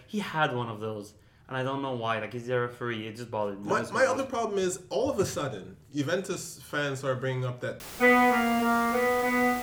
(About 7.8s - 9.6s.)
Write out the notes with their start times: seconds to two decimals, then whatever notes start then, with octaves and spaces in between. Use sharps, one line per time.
8.00 B3
8.31 A#3
8.62 A#3
8.93 B3
9.23 B3